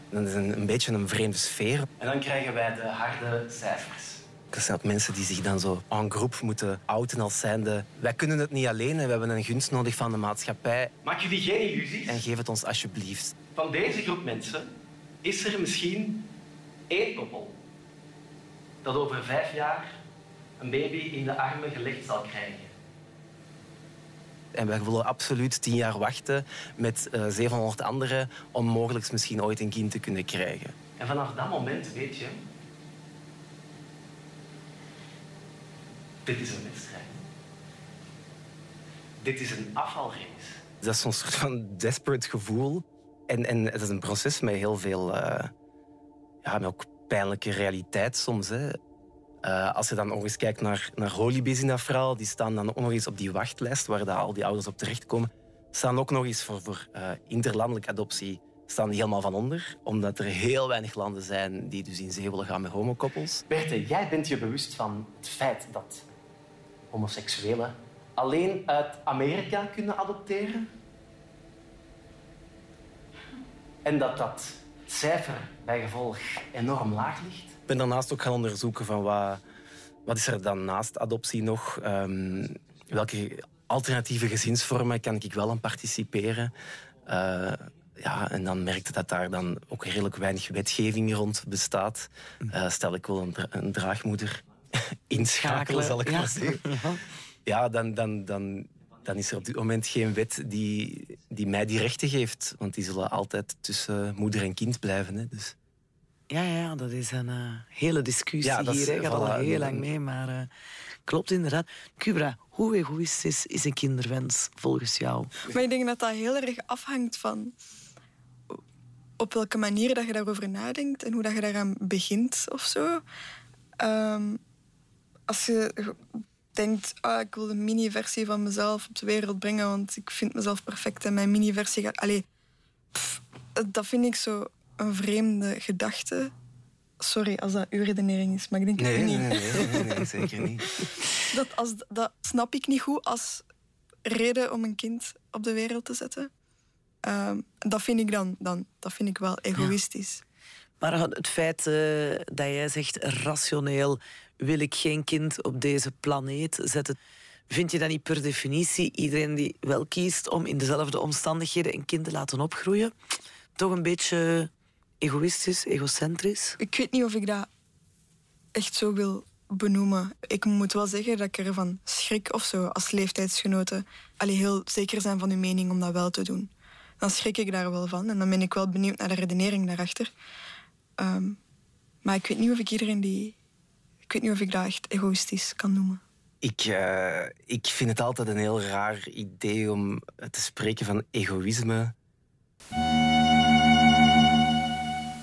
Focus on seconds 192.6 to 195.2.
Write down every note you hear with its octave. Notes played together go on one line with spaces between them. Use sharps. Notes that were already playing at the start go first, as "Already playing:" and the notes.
D#2 F#5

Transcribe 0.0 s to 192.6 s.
Dat is een, een beetje een vreemde sfeer. En dan krijgen wij de harde cijfers. Dat zijn ook mensen die zich dan zo en groep moeten outen als zijnde... Wij kunnen het niet alleen en we hebben een gunst nodig van de maatschappij. Maak jullie geen illusies? En geef het ons alsjeblieft. Van deze groep mensen is er misschien één koppel dat over vijf jaar een baby in de armen gelegd zal krijgen. En wij willen absoluut tien jaar wachten met eh 700 anderen om mogelijk misschien ooit een kind te kunnen krijgen. En vanaf dat moment weet je, dit is een wedstrijd. Dit is een afvalrace. Dat is zo'n soort van desperate gevoel. En, en het is een proces met heel veel, eh, ja, met ook pijnlijke realiteit soms. Hè. Eh, als je dan nog eens kijkt naar, naar holibays in dat verhaal, die staan dan ook nog eens op die wachtlijst waar dat al die ouders op terechtkomen, staan ook nog eens voor, voor eh, interlandelijke adoptie staan die helemaal van onder, omdat er heel weinig landen zijn die dus in zee willen gaan met homokoppels. Berthe, jij bent je bewust van het feit dat homoseksuelen alleen uit Amerika kunnen adopteren? En dat dat cijfer bij gevolg enorm laag ligt? Ik ben daarnaast ook gaan onderzoeken van wat, wat is er dan naast adoptie nog? Um, welke alternatieve gezinsvormen kan ik wel aan participeren? Uh, ja, en dan merkte dat daar dan ook redelijk weinig wetgeving rond bestaat. Uh, stel ik wil een, een draagmoeder inschakelen, zal ik ja. maar zeggen. Ja, dan, dan, dan, dan is er op dit moment geen wet die, die mij die rechten geeft. Want die zullen altijd tussen moeder en kind blijven. Hè, dus. Ja, ja, dat is een uh, hele discussie ja, hier. Ik ga al heel lang mee, maar uh, klopt inderdaad. Cubra, hoe egoïstisch is een kinderwens volgens jou? Maar ik denk dat dat heel erg afhangt van op welke manier dat je daarover nadenkt en hoe dat je daaraan begint of zo. Um, als je denkt, ah, ik wil een mini-versie van mezelf op de wereld brengen, want ik vind mezelf perfect en mijn mini-versie gaat... Allee, pff, dat vind ik zo een vreemde gedachte. Sorry als dat uw redenering is, maar ik denk nee, het niet. Nee, nee, nee, nee, zeker niet. Dat, als, dat snap ik niet goed als reden om een kind op de wereld te zetten. Um, dat vind ik dan, dan dat vind ik wel egoïstisch. Ja. Maar het feit uh, dat jij zegt rationeel wil ik geen kind op deze planeet zetten. Vind je dat niet per definitie iedereen die wel kiest om in dezelfde omstandigheden een kind te laten opgroeien, toch een beetje egoïstisch, egocentrisch? Ik weet niet of ik dat echt zo wil benoemen. Ik moet wel zeggen dat ik ervan schrik of zo als leeftijdsgenoten. Allee, heel zeker zijn van uw mening om dat wel te doen. Dan schrik ik daar wel van en dan ben ik wel benieuwd naar de redenering daarachter. Um, maar ik weet niet of ik iedereen die. Ik weet niet of ik dat echt egoïstisch kan noemen. Ik, uh, ik vind het altijd een heel raar idee om te spreken van egoïsme